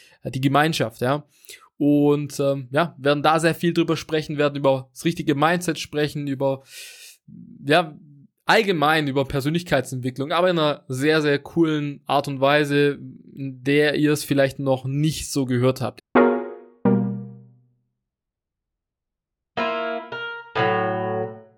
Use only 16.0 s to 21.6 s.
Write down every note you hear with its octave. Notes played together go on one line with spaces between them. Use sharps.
B3 F4 F#4 G#4 A#4 C#5
B2 G3 A#3
A#3 E4 F4
A#4
A2 E3 F#3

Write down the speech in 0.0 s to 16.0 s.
äh, die Gemeinschaft, ja. Und ähm, ja, werden da sehr viel drüber sprechen, werden über das richtige Mindset sprechen, über ja, allgemein über Persönlichkeitsentwicklung, aber in einer sehr, sehr coolen Art und Weise, in der ihr es vielleicht noch nicht so gehört habt.